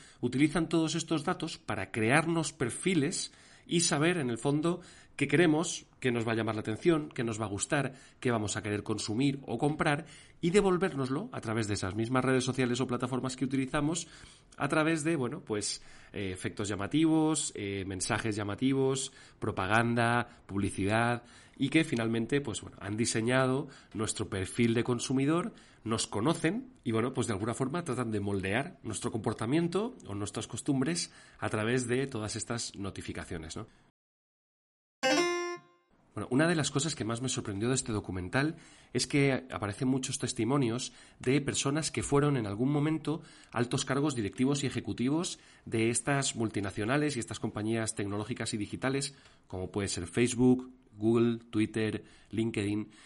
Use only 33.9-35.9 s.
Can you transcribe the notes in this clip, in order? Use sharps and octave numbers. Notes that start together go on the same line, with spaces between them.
C4
D4
F4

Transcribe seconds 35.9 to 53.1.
Bueno, una de las cosas que más me sorprendió de este documental es que aparecen muchos testimonios de personas que fueron en algún momento altos cargos directivos y ejecutivos de estas multinacionales y estas compañías tecnológicas y digitales, como puede ser Facebook, Google, Twitter, LinkedIn,